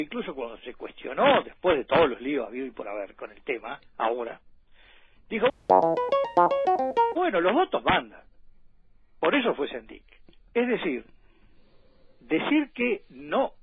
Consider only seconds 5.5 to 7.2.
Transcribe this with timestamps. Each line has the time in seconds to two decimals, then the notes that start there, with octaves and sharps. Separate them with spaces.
5.70 F#2
5.82 E3
5.97 B4
6.12 C#5
6.24 A#5
6.37 F3
6.51 C#5
6.67 F#4
6.79 C4
6.97 A#4